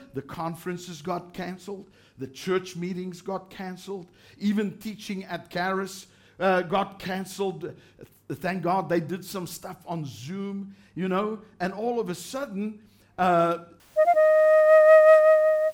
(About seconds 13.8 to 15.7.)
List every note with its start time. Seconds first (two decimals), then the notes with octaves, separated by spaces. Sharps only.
13.97 D#5
14.06 F5
14.15 D#5